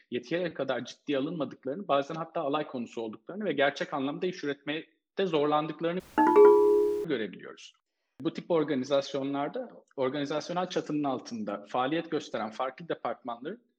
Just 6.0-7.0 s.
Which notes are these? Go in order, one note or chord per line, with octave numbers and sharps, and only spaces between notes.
D#4
F4
G#4
F4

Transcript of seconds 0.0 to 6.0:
yeteri kadar ciddiye alınmadıklarını, bazen hatta alay konusu olduklarını ve gerçek anlamda iş üretmede zorlandıklarını